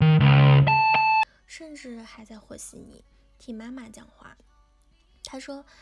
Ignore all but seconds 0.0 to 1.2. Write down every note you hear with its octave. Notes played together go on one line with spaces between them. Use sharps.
D#3
C#2
A5
A5